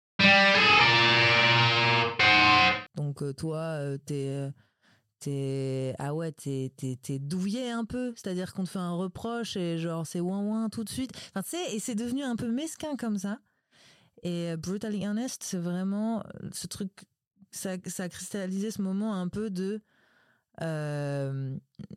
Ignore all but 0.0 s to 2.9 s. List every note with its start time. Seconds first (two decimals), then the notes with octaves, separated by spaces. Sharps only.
0.20 G3
0.55 G#4 A4
0.79 A#4 D5
2.20 C5 F#5